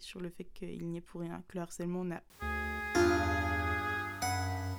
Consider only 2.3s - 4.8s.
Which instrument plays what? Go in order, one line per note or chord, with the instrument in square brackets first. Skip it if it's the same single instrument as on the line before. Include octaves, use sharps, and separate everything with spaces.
[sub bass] D2 [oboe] G#4
[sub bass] E2 [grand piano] G2 [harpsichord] F4
[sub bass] F#2 [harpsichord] F#5 [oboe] B5